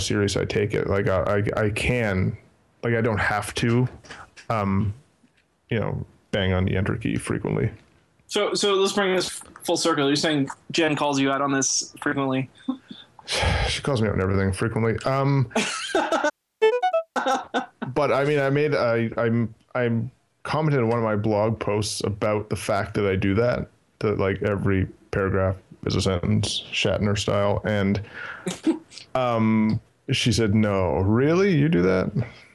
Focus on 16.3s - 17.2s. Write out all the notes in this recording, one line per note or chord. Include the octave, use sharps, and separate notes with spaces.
A4
B4
F#5
E5